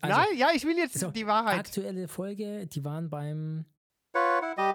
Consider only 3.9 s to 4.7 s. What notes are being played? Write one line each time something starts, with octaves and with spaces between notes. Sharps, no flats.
F4 B4 C#5 F#5
E4 F#5
G3 G4 D#5